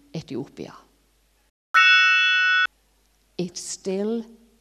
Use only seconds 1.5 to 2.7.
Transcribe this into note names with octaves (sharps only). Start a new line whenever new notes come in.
E6 F#6 A#6 C#7 E7 F7